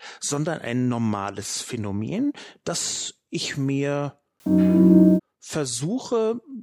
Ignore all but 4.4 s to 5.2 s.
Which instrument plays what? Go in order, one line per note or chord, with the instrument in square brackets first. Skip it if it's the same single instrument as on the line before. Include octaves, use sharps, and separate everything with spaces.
[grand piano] F#2 D#4
E4
F#2
D#4